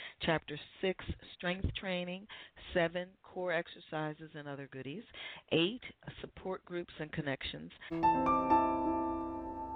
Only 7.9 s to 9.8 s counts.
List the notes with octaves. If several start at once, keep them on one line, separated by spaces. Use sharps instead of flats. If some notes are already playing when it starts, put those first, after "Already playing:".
Already playing: E3
A5
C4
D6
E4 A5
E4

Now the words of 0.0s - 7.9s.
Chapter 6, strength training. 7, core exercises and other goodies. 8, support groups and connections.